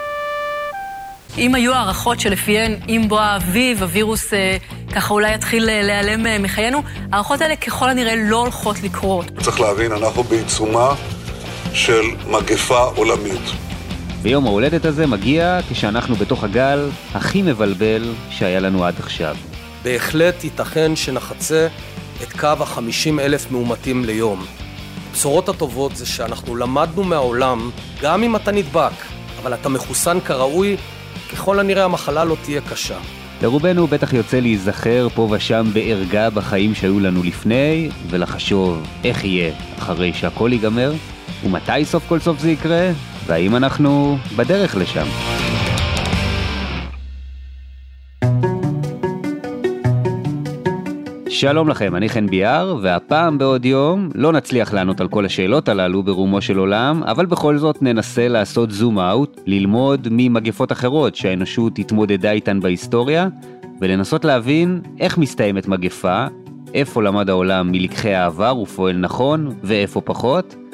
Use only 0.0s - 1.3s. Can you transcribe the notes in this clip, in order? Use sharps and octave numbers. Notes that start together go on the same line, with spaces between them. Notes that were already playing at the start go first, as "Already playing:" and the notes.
Already playing: D5
G5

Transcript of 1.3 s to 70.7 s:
אם היו הערכות שלפיהן עם בוא האביב הווירוס אה, ככה אולי יתחיל אה, להיעלם מחיינו, הערכות האלה ככל הנראה לא הולכות לקרות. צריך להבין, אנחנו בעיצומה של מגפה עולמית. ויום ההולדת הזה מגיע כשאנחנו בתוך הגל הכי מבלבל שהיה לנו עד עכשיו. בהחלט ייתכן שנחצה את קו ה-50 אלף מאומתים ליום. הבשורות הטובות זה שאנחנו למדנו מהעולם, גם אם אתה נדבק, אבל אתה מחוסן כראוי, ככל הנראה המחלה לא תהיה קשה. לרובנו בטח יוצא להיזכר פה ושם בערגה בחיים שהיו לנו לפני, ולחשוב איך יהיה אחרי שהכל ייגמר, ומתי סוף כל סוף זה יקרה, והאם אנחנו בדרך לשם. שלום לכם, אני חן ביאר, והפעם בעוד יום לא נצליח לענות על כל השאלות הללו ברומו של עולם, אבל בכל זאת ננסה לעשות זום אאוט, ללמוד ממגפות אחרות שהאנושות התמודדה איתן בהיסטוריה, ולנסות להבין איך מסתיימת מגפה, איפה למד העולם מלקחי העבר ופועל נכון, ואיפה פחות.